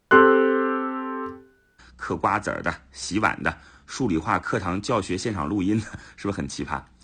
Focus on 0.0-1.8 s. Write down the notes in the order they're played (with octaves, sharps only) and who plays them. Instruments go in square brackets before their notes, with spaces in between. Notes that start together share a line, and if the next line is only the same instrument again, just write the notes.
[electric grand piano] C4 G4 A4 C6 F#6